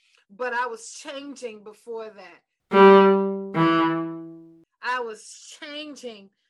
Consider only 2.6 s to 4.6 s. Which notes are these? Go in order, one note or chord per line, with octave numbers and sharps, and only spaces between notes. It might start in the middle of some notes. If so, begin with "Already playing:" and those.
G3
E3